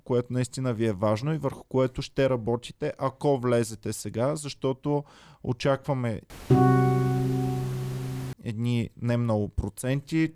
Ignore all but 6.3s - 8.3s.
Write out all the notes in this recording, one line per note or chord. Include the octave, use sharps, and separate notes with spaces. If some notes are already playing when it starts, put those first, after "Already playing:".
C3 F#4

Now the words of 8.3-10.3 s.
едни не много проценти.